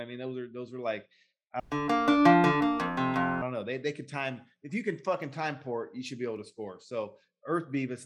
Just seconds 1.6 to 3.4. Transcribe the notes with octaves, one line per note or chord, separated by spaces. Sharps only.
D3
A#3
D4
F3
D3
A#3
F2
C3
F2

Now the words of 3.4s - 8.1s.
don't know. They they could time if you can fucking time port, you should be able to score. So Earth Beavis